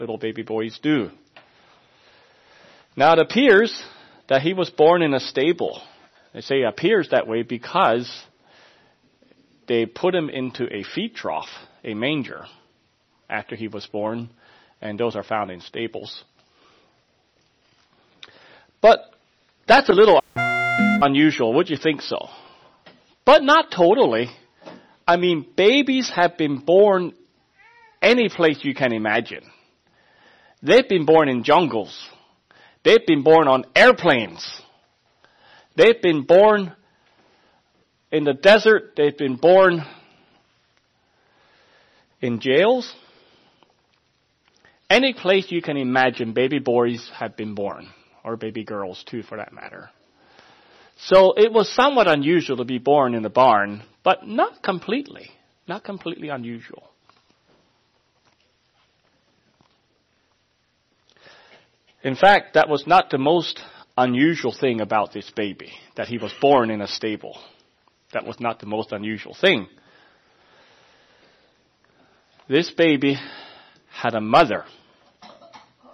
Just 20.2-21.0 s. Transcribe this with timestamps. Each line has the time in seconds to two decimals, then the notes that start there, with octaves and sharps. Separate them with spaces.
20.36 B2 F5
20.78 G#3 B3